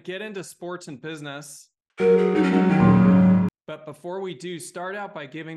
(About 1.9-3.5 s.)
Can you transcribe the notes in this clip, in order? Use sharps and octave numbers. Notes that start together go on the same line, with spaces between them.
F#3 A#4
G#4
F#3 D#4
C#4
F#3 G#3
D#3 F#3
A#2
C#3
G#2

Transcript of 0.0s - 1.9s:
get into sports and business.